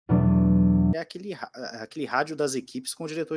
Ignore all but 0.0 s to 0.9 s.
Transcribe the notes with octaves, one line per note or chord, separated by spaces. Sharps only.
E2 B2 F#3 A3 D4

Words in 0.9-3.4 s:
é aquele, aquele rádio das equipes com o diretor